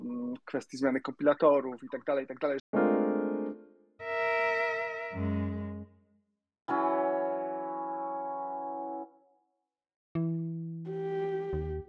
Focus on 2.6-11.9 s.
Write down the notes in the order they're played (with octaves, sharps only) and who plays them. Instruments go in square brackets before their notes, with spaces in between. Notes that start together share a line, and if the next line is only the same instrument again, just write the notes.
[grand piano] G#3 A3 C4 D4 F4 A#4
[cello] A#4 E5
F#2 G#3
[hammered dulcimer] E3 F#3 C#4 E4
[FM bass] E3
[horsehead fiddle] G4
[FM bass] D#2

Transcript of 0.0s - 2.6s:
mm, kwestii zmiany kompilatorów i tak dalej, i tak dalej,